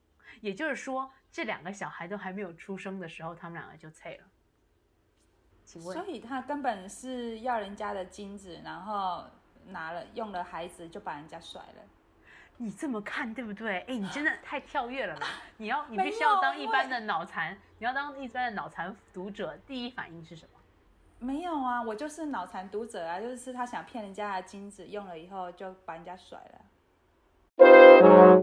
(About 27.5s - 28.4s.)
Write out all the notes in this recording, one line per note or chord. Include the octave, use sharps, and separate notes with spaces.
C4 D#4 F4 G4 B4 C5
G#2 F#3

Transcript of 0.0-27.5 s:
也就是说，这两个小孩都还没有出生的时候，他们两个就脆了。请问所，以他根本是要人家的精子，然后拿了用了孩子就把人家甩了。你这么看对不对？哎，你真的 太跳跃了啦！你要你必须要当一般的脑残，你要当一般的脑残读者，第一反应是什么？没有啊，我就是脑残读者啊，就是他想骗人家的精子，用了以后就把人家甩了。